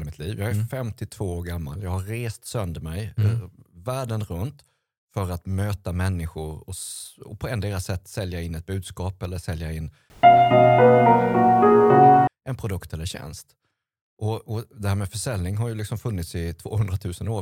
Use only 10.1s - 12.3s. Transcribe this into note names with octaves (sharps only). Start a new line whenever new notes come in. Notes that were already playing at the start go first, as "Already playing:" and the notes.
B2 F5
B2 D#5
A#3 B4
F#3 A#4
A#2 F#4
A#2 G#4
C#3 F#4